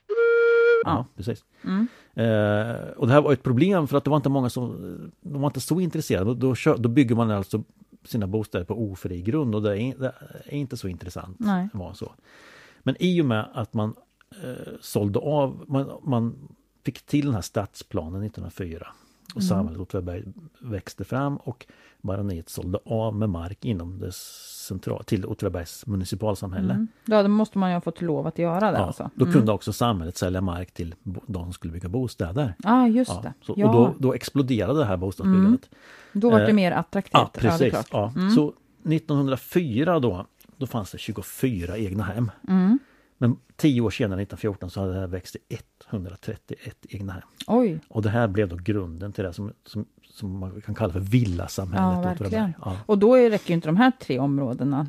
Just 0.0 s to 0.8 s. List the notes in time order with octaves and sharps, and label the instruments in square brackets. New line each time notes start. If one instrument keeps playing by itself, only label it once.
[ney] G#4
A#4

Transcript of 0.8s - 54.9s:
Ja, Ja. ja. precis. Mm. Eh, och det här var ett problem för att det var inte många som de var inte så intresserade. Då, då, då bygger man alltså sina bostäder på ofri grund och det är, det är inte så intressant. Nej. Var så. Men i och med att man eh, sålde av, man, man fick till den här stadsplanen 1904 och Mm. samhället Åtvidaberg växte fram och baroniet sålde av med mark inom det central, till Åtvidabergs municipalsamhälle. Mm. Då måste man ju ha fått lov att göra det Ja, alltså. Då Mm. kunde också samhället sälja mark till de som skulle bygga bostäder. Ja, just Ja, det. så, ja, Och då, då exploderade det här bostadsbyggandet. då var det eh, mer attraktivt. Ja, det precis. klart. Ja, Mm. Så 1904 då, då fanns det 24 egna hem. Men tio år senare, 1914, så hade det här växt till 131 egna hem. Oj, Och det här blev då grunden till det som, som, som man kan kalla för villasamhället. Ja, verkligen. Ja, och då är- räcker inte de här tre områdena,